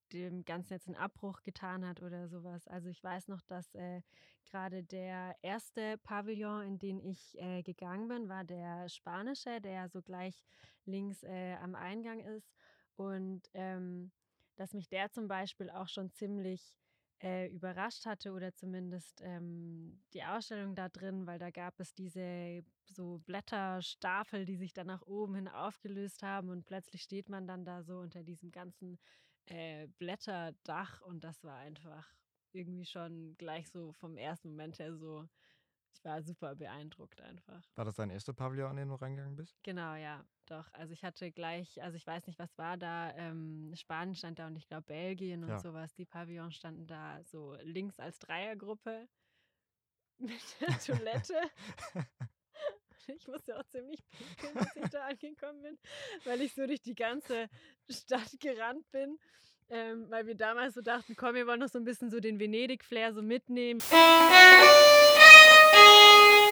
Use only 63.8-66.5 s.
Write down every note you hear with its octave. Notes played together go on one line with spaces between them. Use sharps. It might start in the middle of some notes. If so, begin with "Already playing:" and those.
E4
F#4
D5
D#5
G#4